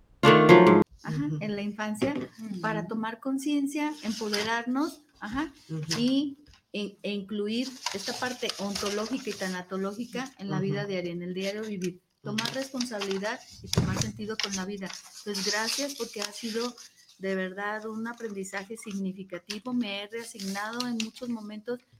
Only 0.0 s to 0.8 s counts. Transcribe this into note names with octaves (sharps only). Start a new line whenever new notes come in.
D#3 A3 D4 F4
F3 F#3
G#2